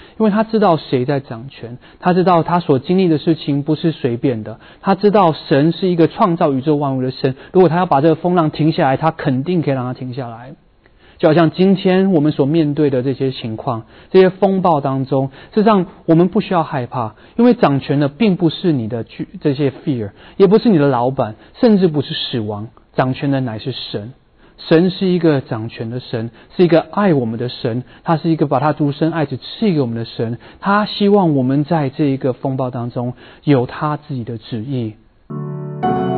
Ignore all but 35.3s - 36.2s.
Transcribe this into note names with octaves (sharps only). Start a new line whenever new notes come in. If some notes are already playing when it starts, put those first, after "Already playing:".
Already playing: D3 F#3 A3
C3 F#3 A3 F#5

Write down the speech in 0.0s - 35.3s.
因为他知道谁在掌权，他知道他所经历的事情不是随便的，他知道神是一个创造宇宙万物的神。如果他要把这个风浪停下来，他肯定可以让它停下来。就好像今天我们所面对的这些情况，这些风暴当中，事实上我们不需要害怕，因为掌权的并不是你的惧这些 fear，也不是你的老板，甚至不是死亡，掌权的乃是神。神是一个掌权的神，是一个爱我们的神，他是一个把他独生爱子赐给我们的神，他希望我们在这一个风暴当中有他自己的旨意。